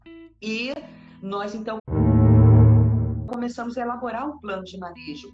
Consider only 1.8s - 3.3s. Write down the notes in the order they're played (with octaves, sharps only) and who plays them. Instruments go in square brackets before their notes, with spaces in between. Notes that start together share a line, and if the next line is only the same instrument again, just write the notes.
[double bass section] D#2 A2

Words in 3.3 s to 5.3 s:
começamos a elaborar um plano de manejo,